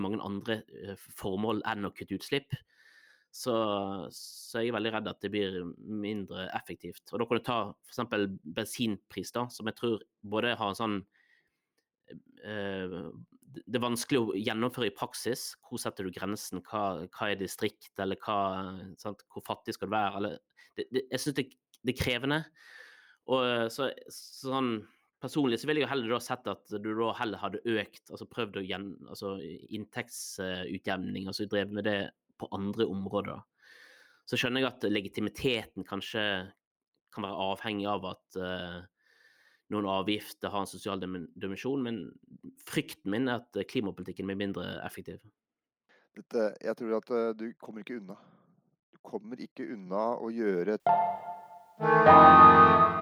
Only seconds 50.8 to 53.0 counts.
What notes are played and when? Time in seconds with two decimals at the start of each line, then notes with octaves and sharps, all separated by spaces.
50.87 F5 A5
51.80 D#3 E3 A3
52.06 F2 G#2 D#5 G5 B5 D#6